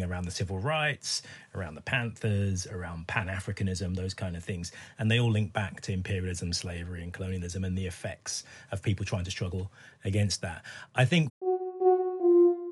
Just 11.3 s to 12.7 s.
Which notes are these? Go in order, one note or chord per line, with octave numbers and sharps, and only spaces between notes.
F#4
F#4
F4